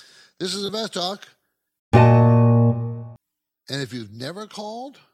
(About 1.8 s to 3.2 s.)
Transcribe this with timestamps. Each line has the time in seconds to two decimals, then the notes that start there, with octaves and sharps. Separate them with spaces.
1.93 A#2 F#4 D#5 A5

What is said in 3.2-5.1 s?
And if you've never called,